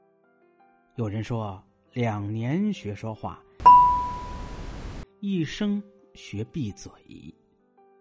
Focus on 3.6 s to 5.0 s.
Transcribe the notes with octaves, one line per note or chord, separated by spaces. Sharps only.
B5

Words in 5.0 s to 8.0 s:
一生学闭嘴。